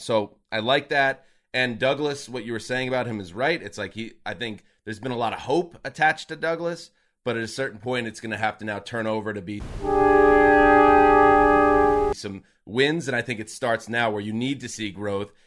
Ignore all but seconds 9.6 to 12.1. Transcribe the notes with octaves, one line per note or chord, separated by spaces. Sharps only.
D4 G4 G#4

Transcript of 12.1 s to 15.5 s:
some wins. And I think it starts now where you need to see growth.